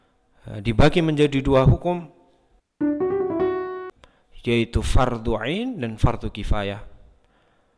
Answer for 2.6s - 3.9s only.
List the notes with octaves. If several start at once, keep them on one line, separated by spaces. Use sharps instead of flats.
D4
F#4
G4
F#4
E4
F#4